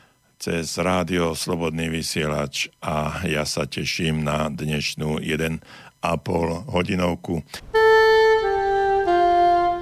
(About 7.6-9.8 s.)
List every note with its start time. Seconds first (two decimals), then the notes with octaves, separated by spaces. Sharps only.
7.75 A4
8.42 G4
9.07 F4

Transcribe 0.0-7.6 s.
cez rádio Slobodný vysielač a ja sa teším na dnešnú 1,5 hodinovku.